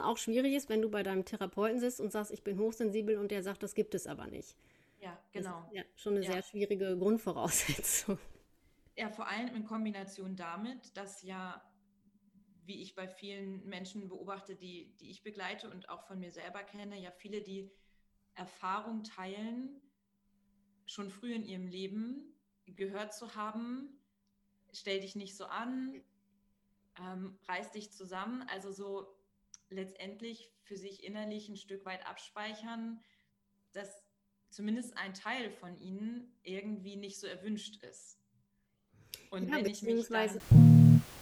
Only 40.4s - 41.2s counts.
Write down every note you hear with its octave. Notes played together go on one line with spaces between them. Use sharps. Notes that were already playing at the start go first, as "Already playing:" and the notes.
A#2 D#3 A#3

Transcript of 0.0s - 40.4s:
auch schwierig ist, wenn du bei deinem Therapeuten sitzt und sagst, ich bin hochsensibel und der sagt, das gibt es aber nicht. Ja, genau. ja, schon eine ja. sehr schwierige Grundvoraussetzung. Ja, vor allem in Kombination damit, dass ja, wie ich bei vielen Menschen beobachte, die, die ich begleite und auch von mir selber kenne, ja viele, die Erfahrung teilen, schon früh in ihrem Leben gehört zu haben, stell dich nicht so an, ähm, reiß dich zusammen, also so letztendlich für sich innerlich ein Stück weit abspeichern, dass zumindest ein Teil von ihnen irgendwie nicht so erwünscht ist. Und ja, wenn beziehungsweise